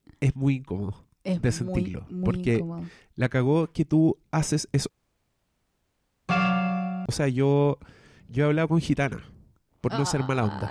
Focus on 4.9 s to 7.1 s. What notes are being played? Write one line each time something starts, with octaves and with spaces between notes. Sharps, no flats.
F#3 D5 F5 E7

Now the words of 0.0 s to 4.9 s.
es muy incómodo. Es De muy, sentirlo, muy porque- incómodo. La cagó que tú haces eso.